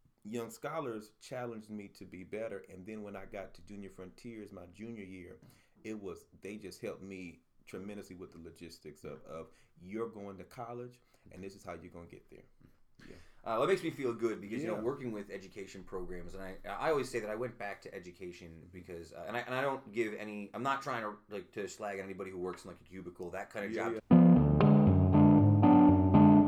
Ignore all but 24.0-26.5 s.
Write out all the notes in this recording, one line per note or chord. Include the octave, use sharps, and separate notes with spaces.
F3 B3
D2
D3 G#3
F#2
D3 G#3 D4
G#2
F#3 B3 D4
F#2
D3 G#3 D4